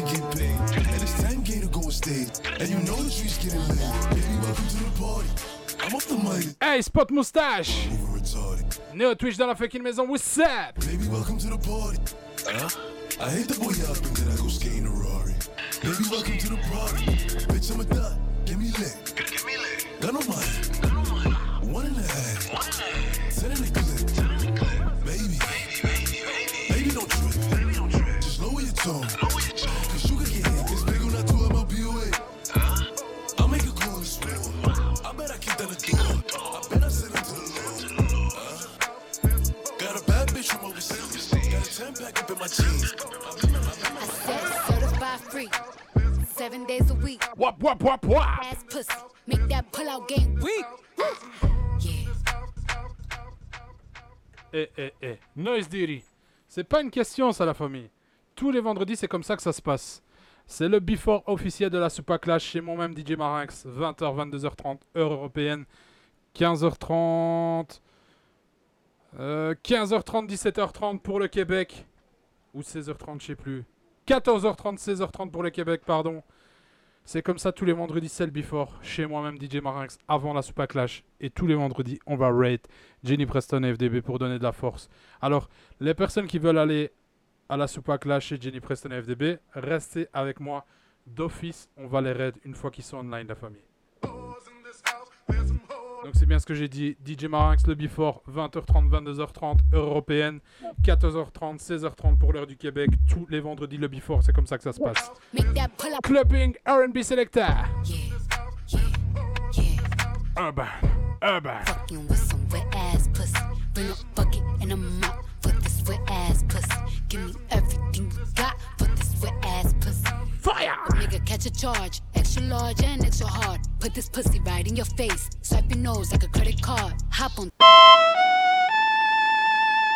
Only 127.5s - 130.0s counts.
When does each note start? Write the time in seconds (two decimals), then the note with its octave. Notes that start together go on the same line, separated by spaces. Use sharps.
127.61 E5 C6
128.17 F#5
128.72 A5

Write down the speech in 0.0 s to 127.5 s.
get paid. And it's 10K to go on stage. And you know the streets getting lit. Baby, welcome to the party. I'm off the mic. Hey, Spot Moustache! Over retarded. Néo Twitch dans la fucking maison, what's up? Baby, welcome to the party. Huh? I hit the boy up and then I go skating a Rari. Baby, welcome to the party. Bitch, I'm a thot. Get me lit. Get me lit. Gun on my 10 pack up in my jeans. Certified free. Seven days a week. Wap, wap, wap, wap. Ass pussy. Make that pull out game weak. Eh, eh, eh. Noise Diri. C'est pas une question, ça, la famille. Tous les vendredis, c'est comme ça que ça se passe. C'est le before officiel de la Super Clash chez moi-même DJ Marinx. 20h, 22h30, heure européenne. 15h30. Euh, 15h30, 17h30 pour le Québec. Ou 16h30, je sais plus. 14h30, 16h30 pour le Québec, pardon. C'est comme ça tous les vendredis, c'est le before. Chez moi-même, DJ Marinx, avant la Super Clash. Et tous les vendredis, on va rate Jenny Preston et FDB pour donner de la force. Alors, les personnes qui veulent aller à la Super Clash chez Jenny Preston et FDB, restez avec moi. D'office, on va les raid une fois qu'ils sont online, la famille. Donc c'est bien ce que j'ai dit. DJ Marinx, le before, 20h30, 22h30, heure européenne. 14h30, 16h30 pour l'heure du Québec. Tous les vendredis, le before, c'est comme ça que ça se passe. Clubbing R&B Selector. Urban, urban. Fire! Nigga, catch a charge. Extra large and extra hard. Put this pussy right in your face. Swipe your nose like a credit card. Hop on